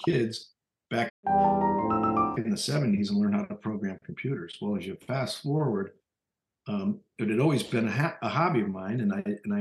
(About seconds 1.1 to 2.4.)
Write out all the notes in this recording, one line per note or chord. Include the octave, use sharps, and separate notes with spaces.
E2 E3 G3 G5
A5
A#5
A2 F3 C4 C6
E6
E6
D6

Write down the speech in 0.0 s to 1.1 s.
kids back